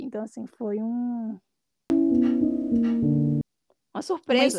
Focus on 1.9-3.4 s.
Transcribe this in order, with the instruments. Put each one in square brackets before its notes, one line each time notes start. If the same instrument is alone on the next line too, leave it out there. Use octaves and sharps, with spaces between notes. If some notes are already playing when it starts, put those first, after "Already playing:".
Already playing: [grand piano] C#4 E4
B3
D#4
A#3
D3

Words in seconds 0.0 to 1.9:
Então, assim, foi um,